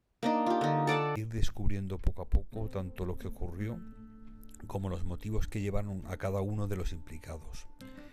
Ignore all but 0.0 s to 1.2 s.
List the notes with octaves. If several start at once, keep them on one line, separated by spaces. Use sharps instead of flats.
A#3 D4 D#4
F4 G4
D3 D#4
A4 D5 F#5 A5